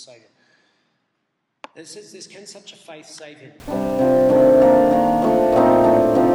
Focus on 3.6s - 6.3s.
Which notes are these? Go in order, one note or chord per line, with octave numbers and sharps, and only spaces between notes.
C3 G3 D4
C3 F3 C4
C3 D#3 A3 D4
D#3 A#3 D4 A4
D#3 A#3 D4
F3 A3 D4
A#2 A3 C4 D#4
A2 A3 D4
C3 F3 C4 D#4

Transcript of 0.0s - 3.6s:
Saviour. It says this Can such a faith save him?